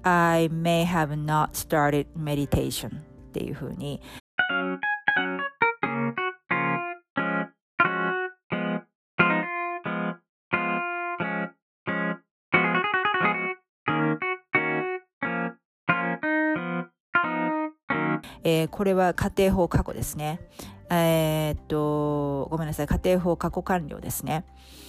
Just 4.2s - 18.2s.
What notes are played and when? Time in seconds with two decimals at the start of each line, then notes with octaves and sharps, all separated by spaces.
4.39 F#5
4.49 F#3 C#4 F5
4.83 G#5
5.08 G#5
5.16 F#3 C#4 F#5
5.39 C#5
5.62 A#4
5.83 C#3 F3 A#3 C#4 G#4
6.18 F#4
6.51 C#3 F3 A#3 C#4 F4
7.17 F3 G#3 C#4
7.80 F4
7.84 F3 G#3 C#4 F#4
8.52 F3 G#3 B3
9.19 F3 G#3 B3 F4
9.30 D#4
9.43 F4
9.86 F3 G#3 B3
10.53 F3 G#3 B3 F4
11.20 F3 G#3 C#4
11.87 F3 G#3 C#4
12.54 F3 G#3 B3 F#4
12.64 G#4
12.75 F#4
12.84 G#4
12.94 F#4
13.05 G#4
13.14 F#4
13.21 F3 G#3 B3 G#4
13.34 F#4
13.88 D#3 A#3 C#4 G#4
14.22 F#4
14.55 D#3 A#3 C#4 F#4
15.23 F3 A#3 C#4
15.89 F3 A#3 C#4 F4
16.23 D#4
16.56 F3 B3
17.15 F4
17.23 F3 B3 D#4
17.90 D#3 F#3 A#3 C#4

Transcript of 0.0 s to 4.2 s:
I may have not started meditation っていうふうに、